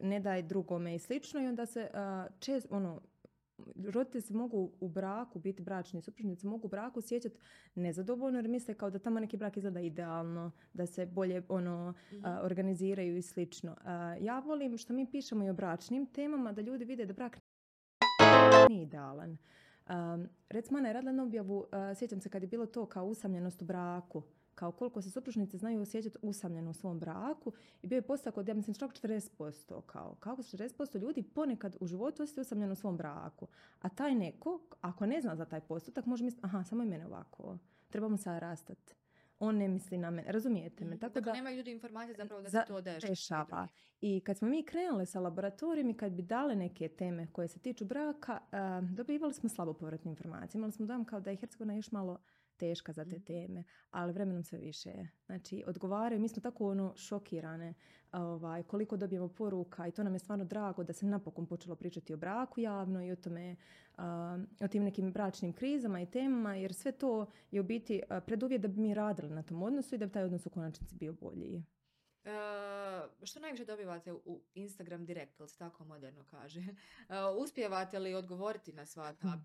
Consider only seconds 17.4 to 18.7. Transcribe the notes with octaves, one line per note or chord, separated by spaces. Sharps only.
B5
A2 D#4 G#4 E5 F#5
C4
C5 E5 A5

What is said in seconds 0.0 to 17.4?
ne daj drugome i slično i onda se e, često, ono, roditelji se mogu u braku, biti bračni supružnici, mogu u braku sjećati nezadovoljno jer misle kao da tamo neki brak izgleda idealno, da se bolje ono, a, organiziraju i slično. A, ja volim što mi pišemo i o bračnim temama da ljudi vide da brak